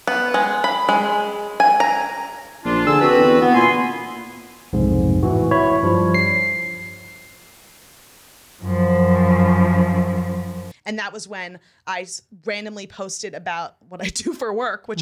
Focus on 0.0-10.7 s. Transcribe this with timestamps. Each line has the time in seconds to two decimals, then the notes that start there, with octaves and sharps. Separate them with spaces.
0.07 B3
0.34 G#3
0.64 B5
0.89 G#3
1.60 G#5
1.80 A#5
2.65 A#1 D4 F4
2.86 D3 G#4 A5 E6
3.01 C4 F#4 B4
3.19 E2
3.40 B3
3.54 A#2 E4 G#5 C6
4.73 B1 F2 G#2 C3
5.23 A2 E3 F#4
5.51 E4 C#5 B5
5.83 G2 F3 G3
6.15 C7
8.62 F#2 F3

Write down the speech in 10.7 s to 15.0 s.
And that was when I s- randomly posted about what I do for work, which